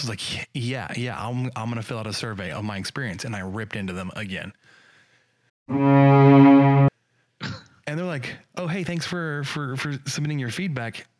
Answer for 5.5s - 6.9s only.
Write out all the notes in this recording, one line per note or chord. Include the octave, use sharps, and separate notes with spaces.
C#3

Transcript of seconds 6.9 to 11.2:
And they're like, oh hey, thanks for for for submitting your feedback.